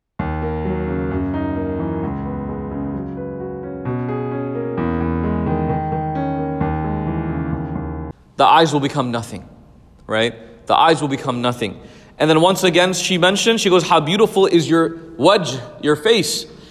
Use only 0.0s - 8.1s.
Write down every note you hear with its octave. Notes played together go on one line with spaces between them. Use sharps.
D#2
A#3
F#3
C#3
F#2
D#4
A#3
E3
C#2
B3
G#3
C#3
F#3
B4
F#4
C#4
B2
G#4
C#4
A#3
E2
E2
G#3
D#3
D#3
D#3
C#4
A#3
D#2
G#3
E3
C#3
D#2
D#2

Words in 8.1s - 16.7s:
The eyes will become nothing. Right? The eyes will become nothing. And then once again, she mentioned, she goes, How beautiful is your wajh, your face?